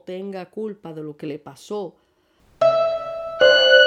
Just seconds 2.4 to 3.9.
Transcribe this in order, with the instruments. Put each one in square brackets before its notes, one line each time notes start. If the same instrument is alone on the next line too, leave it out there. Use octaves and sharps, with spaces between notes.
[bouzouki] E5
[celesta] C5 [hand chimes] D5 [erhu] F#6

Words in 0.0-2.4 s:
tenga culpa de lo que le pasó